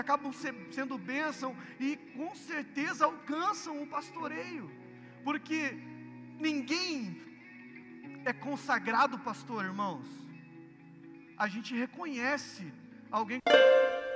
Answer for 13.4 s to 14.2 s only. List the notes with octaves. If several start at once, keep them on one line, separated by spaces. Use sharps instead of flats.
C5 D5 F5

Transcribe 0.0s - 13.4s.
acabam sendo bênção e com certeza alcançam o pastoreio, porque ninguém é consagrado pastor, irmãos. A gente reconhece alguém